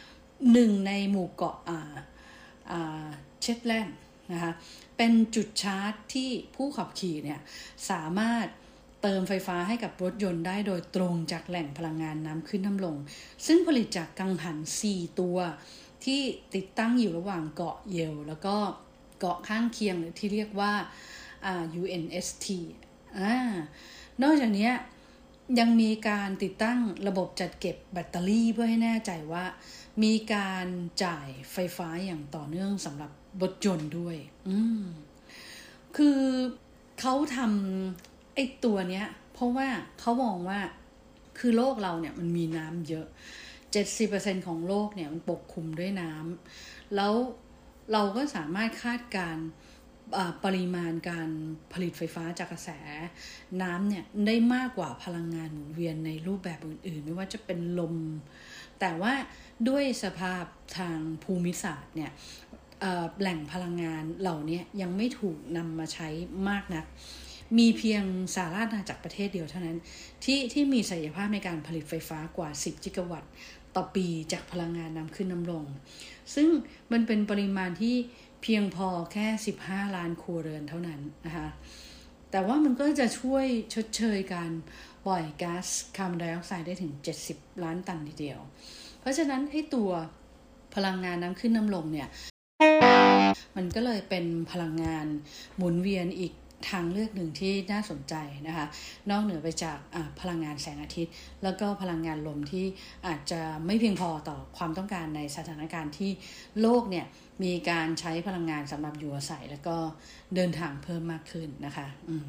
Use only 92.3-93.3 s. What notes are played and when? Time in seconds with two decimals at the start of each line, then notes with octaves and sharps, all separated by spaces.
92.60 D#4
92.81 G2 B3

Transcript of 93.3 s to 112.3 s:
มันก็เลยเป็นพลังงานหมุนเวียนอีกทางเลือกหนึ่งที่น่าสนใจนะคะนอกเหนือไปจากพลังงานแสงอาทิตย์แล้วก็พลังงานลมที่อาจจะไม่เพียงพอต่อความต้องการในสถานการณ์ที่โลกเนี่ยมีการใช้พลังงานสำหรับอยู่อาศัย แล้วก็เดินทางเพิ่มมากขึ้นนะคะ